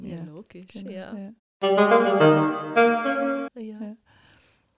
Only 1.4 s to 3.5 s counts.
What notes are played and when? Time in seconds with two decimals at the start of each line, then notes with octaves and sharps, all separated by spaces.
1.63 G3
1.77 G#3
1.91 A#3
2.05 G3
2.20 D#3
2.76 A#3
3.05 C#4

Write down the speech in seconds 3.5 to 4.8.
ja, Ja.